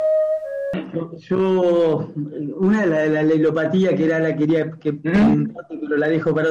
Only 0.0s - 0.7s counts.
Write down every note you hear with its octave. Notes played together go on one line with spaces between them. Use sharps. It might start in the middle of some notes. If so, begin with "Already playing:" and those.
Already playing: D#5
C#5